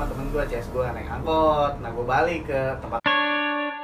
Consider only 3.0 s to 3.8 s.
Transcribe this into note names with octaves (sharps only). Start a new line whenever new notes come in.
D4 C#5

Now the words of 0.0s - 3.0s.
temen gue CS gue naik angkot. Nah gue balik ke tempat